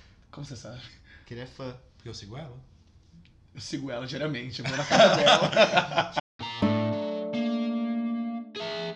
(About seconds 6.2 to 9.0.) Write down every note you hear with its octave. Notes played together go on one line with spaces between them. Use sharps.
A#2 A#5
A2 A3 D4
F#3
A#3
G#4 E5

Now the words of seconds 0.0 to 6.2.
Como você sabe? Que ele é fã. Porque eu sigo ela. Eu sigo ela diariamente, eu vou na casa dela.